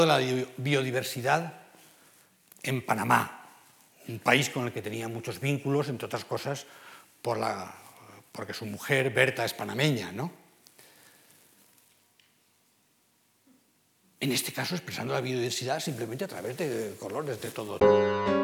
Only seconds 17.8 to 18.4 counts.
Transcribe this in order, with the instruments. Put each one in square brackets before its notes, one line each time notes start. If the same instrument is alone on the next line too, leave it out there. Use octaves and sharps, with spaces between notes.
[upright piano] G2 [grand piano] G#4 C5
[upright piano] G3 C#4